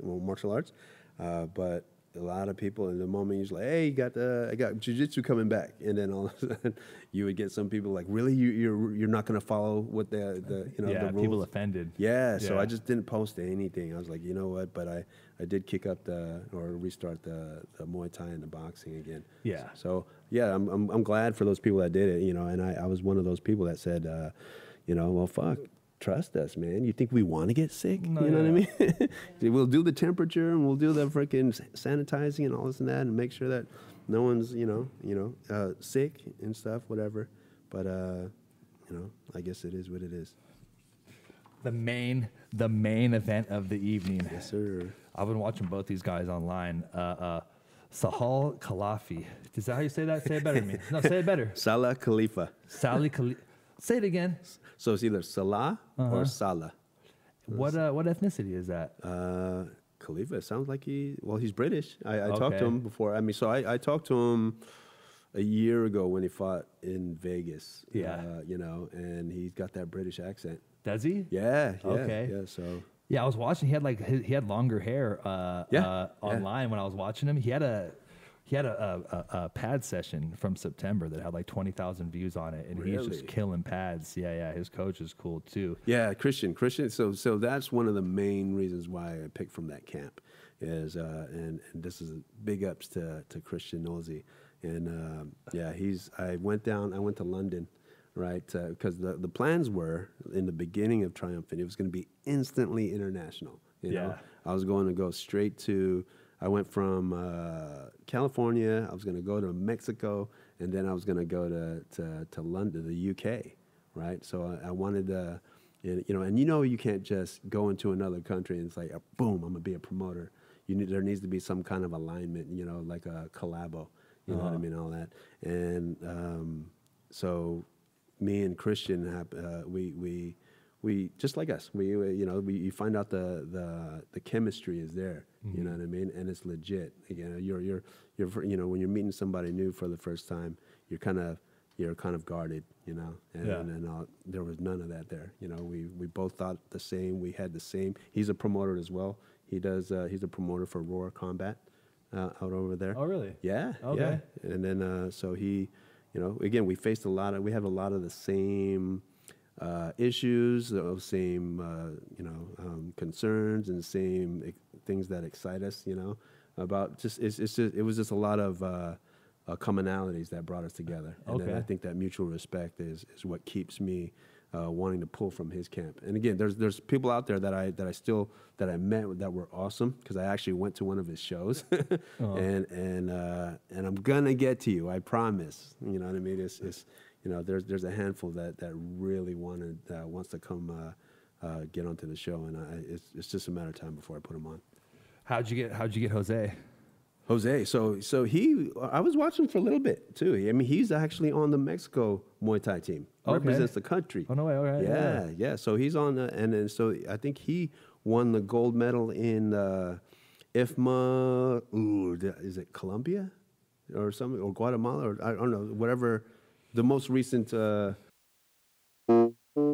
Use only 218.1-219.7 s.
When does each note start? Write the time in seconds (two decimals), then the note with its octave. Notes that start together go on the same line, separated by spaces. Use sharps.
219.09 A#2
219.57 D3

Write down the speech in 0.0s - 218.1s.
Well, martial arts. Uh, but a lot of people in the moment you're like, hey, you got the I got jujitsu coming back, and then all of a sudden you would get some people like, really, you, you're you're not going to follow what the the you know yeah, the rules. people offended. Yeah, so I just didn't post anything. I was like, you know what? But I, I did kick up the or restart the, the Muay Thai and the boxing again. Yeah. So yeah, I'm, I'm I'm glad for those people that did it. You know, and I, I was one of those people that said, uh, you know, well, fuck. Trust us, man. You think we want to get sick? No, you know yeah. what I mean? we'll do the temperature and we'll do the freaking sanitizing and all this and that, and make sure that no one's you know you know uh, sick and stuff, whatever. But uh, you know, I guess it is what it is. The main, the main event of the evening. Yes, sir. I've been watching both these guys online. Uh, uh, Sahal Khalafi. Is that how you say that? Say it better than me. No, say it better. Salah Khalifa. Sally Khalifa. Say it again. So it's either Salah Uh-huh. or Salah. What uh, what ethnicity is that? Uh, Khalifa it sounds like he. Well, he's British. I, I talked to him before. I mean, so I, I talked to him a year ago when he fought in Vegas. Yeah. Uh, you know, and he's got that British accent. Does he? Yeah. yeah Okay. Yeah. So Yeah, I was watching. He had like he he had longer hair. Uh, Yeah, uh, yeah. online when I was watching him, he had a he had a, a, a, pad session from September that had like twenty thousand views on it, and he's just killing pads. Yeah, yeah. His coach is cool too. Yeah, Christian, Christian. So, so that's one of the main reasons why I picked from that camp, is uh, and and this is big ups to to Christian Nolzi, and um, yeah, he's. I went down. I went to London, right? Because the the plans were in the beginning of Triumphant, it was going to be instantly international. You know, Yeah. I was going to go straight to. I went from uh, California. I was going to go to Mexico, and then I was going to go to, to to London, the UK, right? So I, I wanted to, you know, and you know, you can't just go into another country and it's like, uh, boom, I'm gonna be a promoter. You need there needs to be some kind of alignment, you know, like a collabo. You know what I Uh-huh. mean? All that, and um, so me and Christian have uh, we we we just like us. We, we you know we you find out the the the chemistry is there. You know what I mean, and it's legit. You know, you're you're you're you know when you're meeting somebody new for the first time, you're kind of you're kind of guarded. You know, and Yeah. and all, there was none of that there. You know, we we both thought the same. We had the same. He's a promoter as well. He does. Uh, he's a promoter for Roar Combat uh, out over there. Oh, really? Yeah. Okay. Yeah. And then uh, so he, you know, again we faced a lot of we have a lot of the same uh, issues, the same uh, you know um, concerns, and same ex- things that excite us. You know, about just it's, it's just, it was just a lot of. Uh, uh, commonalities that brought us together, and then Okay. I think that mutual respect is is what keeps me uh, wanting to pull from his camp. And again, there's there's people out there that I that I still that I met that were awesome because I actually went to one of his shows, and and uh, and I'm gonna get to you, I promise. You know what I mean? It's, it's you know there's there's a handful that that really wanted uh, wants to come uh, uh, get onto the show, and I, it's it's just a matter of time before I put them on. How'd you get How'd you get Jose? Jose, so so he, I was watching for a little bit too. I mean, he's actually on the Mexico Muay Thai team. Okay. Represents the country. Oh, no way, all right, Yeah, yeah. yeah. So he's on, the, and then so I think he won the gold medal in uh, IFMA. Ooh, is it Colombia or something or Guatemala or I don't know whatever the most recent uh,